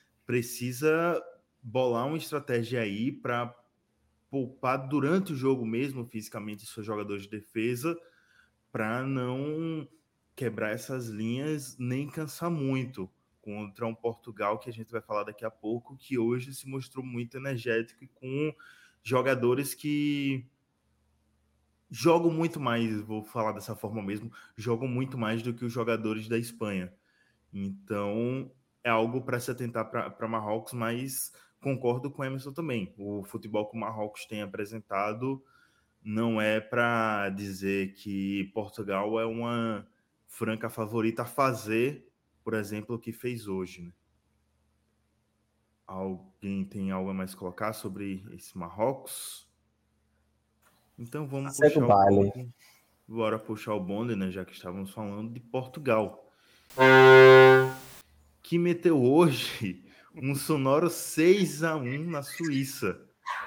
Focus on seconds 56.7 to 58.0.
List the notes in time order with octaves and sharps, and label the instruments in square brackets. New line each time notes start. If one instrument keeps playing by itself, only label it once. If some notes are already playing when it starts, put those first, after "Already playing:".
[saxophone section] C3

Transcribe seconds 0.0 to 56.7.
precisa bolar uma estratégia aí para poupar durante o jogo mesmo, fisicamente, seus jogadores de defesa, para não quebrar essas linhas nem cansar muito contra um Portugal que a gente vai falar daqui a pouco, que hoje se mostrou muito energético e com jogadores que jogam muito mais, vou falar dessa forma mesmo, jogam muito mais do que os jogadores da Espanha. Então, é algo para se atentar para Marrocos, mas concordo com o Emerson também. O futebol que o Marrocos tem apresentado não é para dizer que Portugal é uma franca favorita a fazer, por exemplo, o que fez hoje. Né? Alguém tem algo a mais colocar sobre esse Marrocos? Então vamos Segue puxar o baile. Bora puxar o bonde, né? Já que estávamos falando de Portugal,